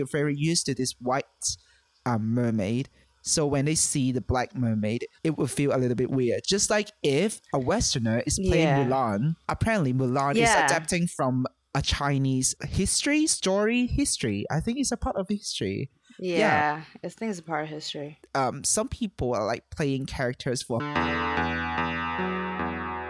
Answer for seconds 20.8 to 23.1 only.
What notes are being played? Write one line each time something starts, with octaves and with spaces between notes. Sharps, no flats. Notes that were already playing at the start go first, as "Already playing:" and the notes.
Already playing: D3
E2
E2
E2
F#3
E2